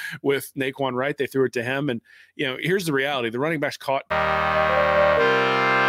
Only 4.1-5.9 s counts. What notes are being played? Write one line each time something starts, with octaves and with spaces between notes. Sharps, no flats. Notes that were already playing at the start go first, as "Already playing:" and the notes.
Already playing: D#2 D#3 G3 D#5
D#5
C5
D5
D5
C3 G3 C4 F4 A#4 C5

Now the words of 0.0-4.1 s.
with Nay'Quan Wright, they threw it to him. And you know, here's the reality: the running backs caught